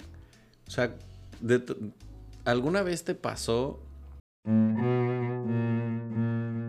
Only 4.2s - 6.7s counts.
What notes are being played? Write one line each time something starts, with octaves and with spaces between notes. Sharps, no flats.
A2
B2
A#2
A#2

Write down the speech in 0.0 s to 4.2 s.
O sea, de ¿alguna vez te pasó,